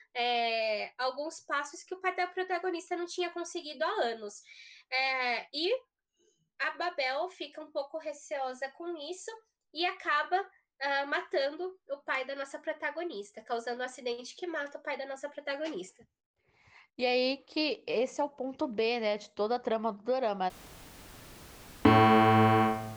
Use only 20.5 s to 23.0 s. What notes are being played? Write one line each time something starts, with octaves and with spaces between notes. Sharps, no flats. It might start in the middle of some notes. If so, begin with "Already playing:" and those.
A2